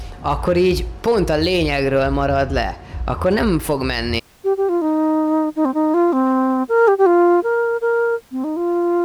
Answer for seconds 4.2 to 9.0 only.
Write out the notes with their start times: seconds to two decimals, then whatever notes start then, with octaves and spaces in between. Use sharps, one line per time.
4.44 G4
4.57 G4
4.69 F4
4.81 D#4
5.56 D#4
5.65 C4
5.74 D#4
5.94 F4
6.13 C4
6.69 A#4
6.88 G4
6.98 G4
7.06 F4
7.43 A#4
7.81 A#4
8.32 C4
8.44 D#4
8.56 F4